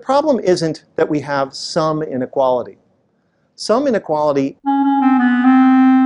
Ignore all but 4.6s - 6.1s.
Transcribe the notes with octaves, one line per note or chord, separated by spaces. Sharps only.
C#4
C#4
C4
B3
C4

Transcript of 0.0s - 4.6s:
problem isn't that we have some inequality. Some inequality